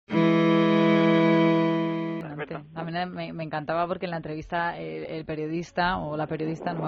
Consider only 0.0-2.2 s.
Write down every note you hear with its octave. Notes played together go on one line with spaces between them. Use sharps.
E3 G#3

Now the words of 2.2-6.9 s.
alucinante. verdad. A mí me, me encantaba porque en la entrevista el, el periodista o la periodista, no me